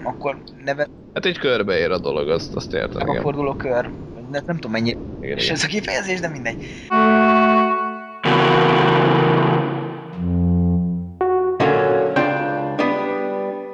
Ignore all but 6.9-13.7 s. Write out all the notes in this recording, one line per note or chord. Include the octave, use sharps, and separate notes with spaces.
A3 F#4
C#3 E3 B3 F#4 A#4
F2
F#4
A#2 D3 F#3 A#3 C#4
C#2 D4 F4 D5 G5
G3 B3 D4